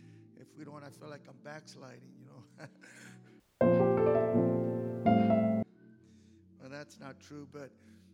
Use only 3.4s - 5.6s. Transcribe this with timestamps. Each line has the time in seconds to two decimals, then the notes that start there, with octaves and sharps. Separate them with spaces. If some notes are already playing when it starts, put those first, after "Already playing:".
3.61 A#2 F3 C4 C5
3.80 G4
3.97 A4
4.06 D5
4.15 E5
4.33 A#2 F3 C4
5.05 A2 G3 C4 F5
5.30 E5